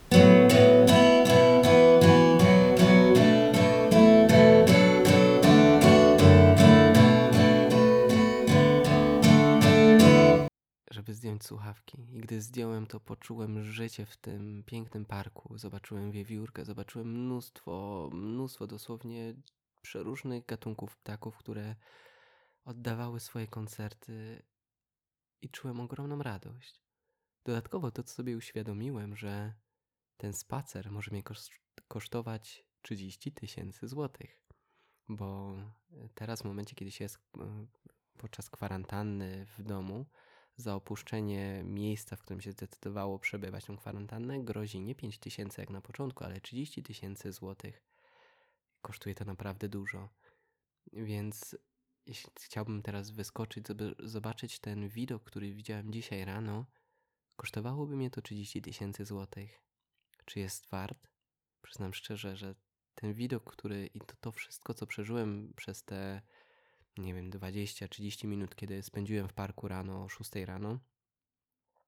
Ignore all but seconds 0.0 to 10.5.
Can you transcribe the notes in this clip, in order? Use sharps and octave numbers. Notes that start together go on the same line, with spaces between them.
A2 F#3 B3
A2 F#3 B3
B2 B3 E4
B2 B3 E4
E3 B3 F#4
E3 B3 F#4
E2 B2 F#3 B3 F#4
E2 B2 F#3 B3 F#4
B2 A3 D4 A4
B2 A3 D4 A4
E2 B2 A3 E4 A4
E2 B2 A3 E4 A4
B2 F#3 D4 A4
B2 F#3 D4 A4
E2 D3 A3 D4 F#4
E2 D3 A3 D4 F#4
F#2 D3 A3 E4
F#2 D3 A3 E4
B2 A3 D4 F#4
B2 A3 D4 F#4
B2 A3 F#4 B4
B2 A3 F#4 B4
D2 D3 B3
D2 D3 B3
D3 A3 D4 A4
D3 A3 D4 A4
E2 D3 B3 E4